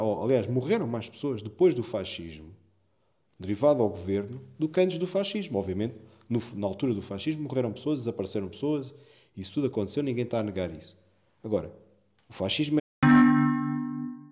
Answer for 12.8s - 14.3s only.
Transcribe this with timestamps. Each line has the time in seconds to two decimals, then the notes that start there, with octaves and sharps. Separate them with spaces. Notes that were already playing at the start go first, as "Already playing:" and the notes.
13.03 D3 B3 D4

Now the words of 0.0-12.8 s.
ou, aliás, morreram mais pessoas depois do fascismo, derivado ao governo, do que antes do fascismo. Obviamente, no- na altura do fascismo morreram pessoas, desapareceram pessoas, isso tudo aconteceu, ninguém está a negar isso. Agora, o fascismo